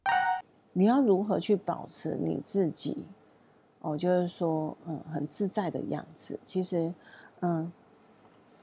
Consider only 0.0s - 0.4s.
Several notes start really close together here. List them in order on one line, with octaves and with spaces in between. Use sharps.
G5 A#5 F#5